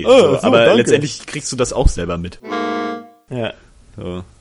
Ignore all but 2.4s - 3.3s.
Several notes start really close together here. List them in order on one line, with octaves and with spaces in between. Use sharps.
B2 A3 G#2 A#3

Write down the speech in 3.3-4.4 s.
Ja. So.